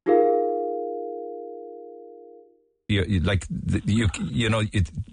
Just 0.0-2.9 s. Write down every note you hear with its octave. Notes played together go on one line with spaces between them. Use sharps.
D#4 F4 G4 G#4 A#4 F5